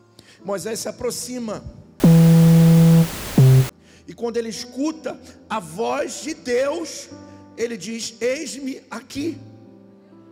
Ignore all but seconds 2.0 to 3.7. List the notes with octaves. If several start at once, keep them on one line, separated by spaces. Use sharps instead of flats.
E3
C3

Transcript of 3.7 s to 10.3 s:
e quando ele escuta a voz de Deus, ele diz: Eis-me aqui.